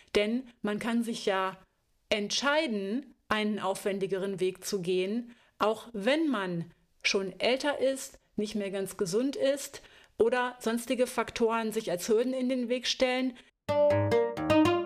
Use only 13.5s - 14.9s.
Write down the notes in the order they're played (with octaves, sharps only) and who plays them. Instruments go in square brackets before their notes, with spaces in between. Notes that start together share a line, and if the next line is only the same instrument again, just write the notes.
[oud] D4
G#2
A#3
D#2
D#4
F4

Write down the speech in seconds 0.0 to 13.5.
Denn man kann sich ja entscheiden, einen aufwendigeren Weg zu gehen, auch wenn man schon älter ist, nicht mehr ganz gesund ist oder sonstige Faktoren sich als Hürden in den Weg stellen.